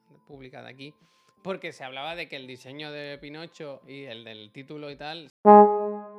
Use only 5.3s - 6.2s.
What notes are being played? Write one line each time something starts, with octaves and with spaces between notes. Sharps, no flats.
G#3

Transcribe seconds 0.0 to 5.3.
pública de aquí, porque se hablaba de que el diseño de Pinocho y el del título y tal